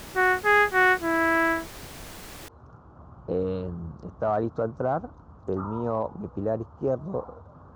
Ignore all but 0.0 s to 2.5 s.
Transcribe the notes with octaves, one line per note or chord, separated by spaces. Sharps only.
F#4
G#4
F#4
E4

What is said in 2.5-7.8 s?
eh, estaba listo a entrar, el mío, mi pilar izquierdo